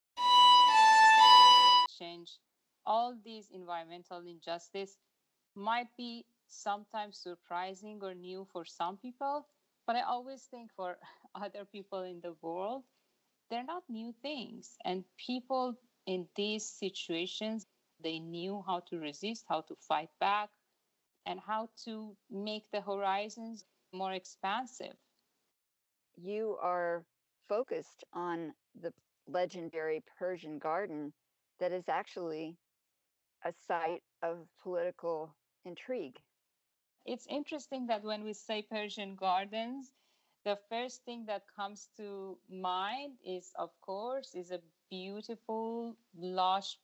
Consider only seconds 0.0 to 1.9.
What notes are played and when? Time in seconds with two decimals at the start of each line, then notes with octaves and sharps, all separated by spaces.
0.20 B5
0.71 A5
1.22 B5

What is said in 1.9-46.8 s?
change, all these environmental injustice might be sometimes surprising or new for some people, but I always think for other people in the world, they're not new things. And people in these situations, they knew how to resist, how to fight back, and how to make the horizons more expansive. You are focused on the legendary Persian garden that is actually a site of political intrigue. It's interesting that when we say Persian gardens, the first thing that comes to mind is, of course, is a beautiful, lush